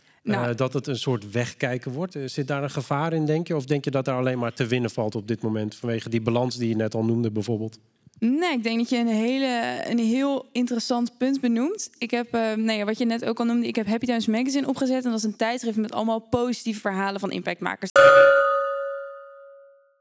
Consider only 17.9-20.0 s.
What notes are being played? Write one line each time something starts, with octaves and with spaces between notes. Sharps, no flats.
C#5 D#6 F6 F#6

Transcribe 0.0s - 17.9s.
Nou. Eh, dat het een soort wegkijken wordt. Eh, Zit daar een gevaar in, denk je? Of denk je dat daar alleen maar te winnen valt op dit moment? Vanwege die balans die je net al noemde, bijvoorbeeld. Nee, ik denk dat je een, hele, een heel interessant punt benoemt. Ik heb, eh, nou wat je net ook al noemde, ik heb Happy Times Magazine opgezet. En dat is een tijdschrift met allemaal positieve verhalen van impactmakers.